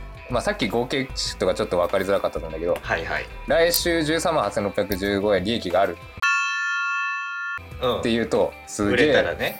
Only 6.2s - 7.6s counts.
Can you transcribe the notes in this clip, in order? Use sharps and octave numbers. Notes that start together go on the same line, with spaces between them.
C#6 F6 A6 E7